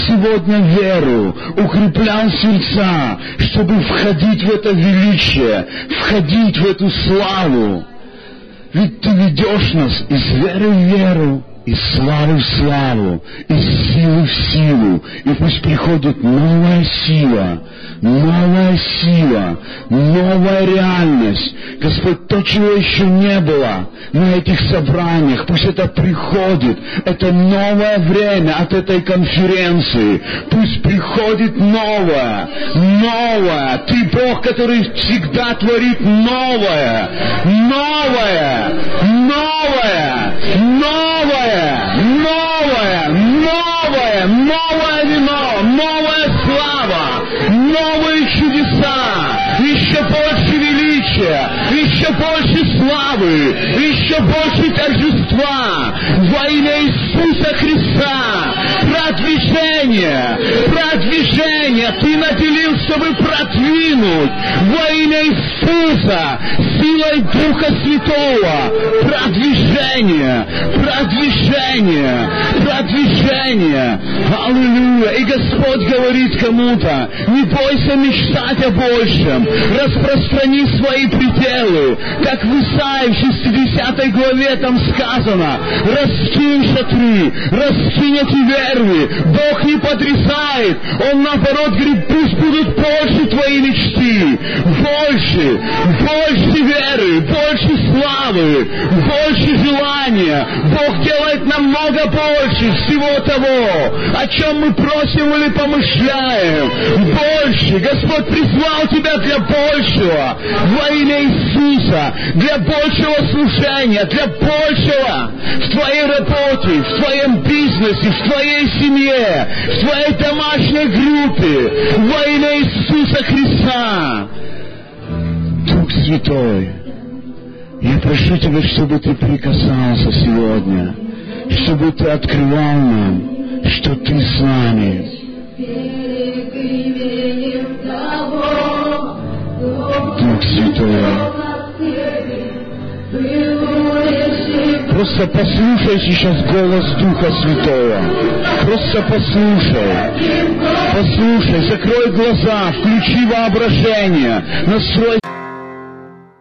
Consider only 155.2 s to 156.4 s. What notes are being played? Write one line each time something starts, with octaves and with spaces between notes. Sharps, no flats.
F2 C3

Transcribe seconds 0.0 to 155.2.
сегодня веру, укреплял сердца, чтобы входить в это величие, входить в эту славу. Ведь ты ведешь нас из веры в веру, из славы в славу, из силы в силу. И пусть приходит новая сила, новая сила, новая реальность. Господь, то, чего еще не было на этих собраниях, пусть это приходит. Это новое время от этой конференции. Пусть приходит новое, новое. Ты Бог, который всегда творит новое, новое, новое, новое новое, новое, новое вино, новая слава, новые чудеса, еще больше величия, еще больше славы, еще больше торжества во имя Иисуса Христа. Продвижение, продвижение Ты наделил, чтобы продвинуть во имя Иисуса силой Духа Святого. Продвижение, продвижение, продвижение. Аллилуйя. И Господь говорит кому-то, не бойся мечтать о большем, распространи свои пределы, как в Исаии в 60 главе там сказано, раскинь шатры, раскинь эти верви, Бог не потрясает, Он наоборот говорит, пусть будут больше твои мечты, больше, больше веры, больше славы, больше желания. Бог делает намного больше всего того, о чем мы просим или помышляем. Больше. Господь призвал тебя для большего во имя Иисуса, для большего служения, для большего в твоей работе, в твоем бизнесе, в твоей семье, в твоей домашней группе во имя Иисуса Христа. Дух Святой, я прошу Тебя, чтобы Ты прикасался сегодня, чтобы Ты открывал нам, что Ты с нами. Дух Святой, Просто послушай сейчас голос Духа Святого. Просто послушай. Послушай, закрой глаза, включи воображение, настрой